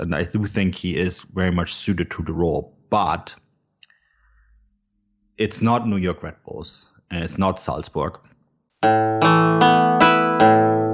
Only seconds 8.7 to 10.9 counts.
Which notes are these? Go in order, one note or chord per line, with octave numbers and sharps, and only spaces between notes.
A2
E3 A3
B3
E4 B4 E5
A2